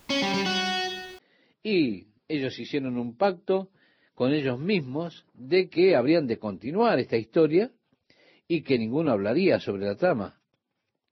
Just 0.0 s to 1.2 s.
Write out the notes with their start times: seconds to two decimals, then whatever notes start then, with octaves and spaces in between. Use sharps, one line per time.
0.10 C#4
0.22 G3
0.34 G3
0.46 F#4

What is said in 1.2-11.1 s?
y ellos hicieron un pacto con ellos mismos de que habrían de continuar esta historia y que ninguno hablaría sobre la trama,